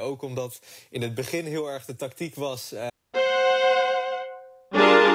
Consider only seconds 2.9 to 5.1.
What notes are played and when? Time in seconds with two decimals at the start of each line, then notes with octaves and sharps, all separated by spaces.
3.15 C5 F#5
4.74 G3 D4 F4 G#4 A#4 A5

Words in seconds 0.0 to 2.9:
Ook omdat in het begin heel erg de tactiek was